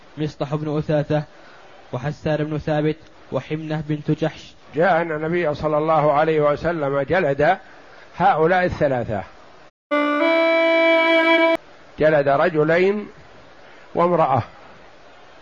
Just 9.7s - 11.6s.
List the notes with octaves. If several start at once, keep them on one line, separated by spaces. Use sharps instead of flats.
D4
E4
E4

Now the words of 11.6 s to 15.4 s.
جلد رجلين وامرأة.